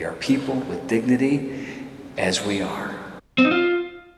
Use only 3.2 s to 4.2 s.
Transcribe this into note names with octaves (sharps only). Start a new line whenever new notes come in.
C4
D#4
F4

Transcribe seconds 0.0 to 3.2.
are people with dignity as we are,